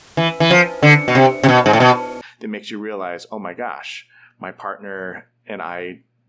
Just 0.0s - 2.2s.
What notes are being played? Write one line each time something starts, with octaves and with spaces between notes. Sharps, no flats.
E3
E3
F3
D3
B2
C3
C3
B2
G#2
A2
B2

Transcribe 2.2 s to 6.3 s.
that makes you realize oh my gosh my partner and i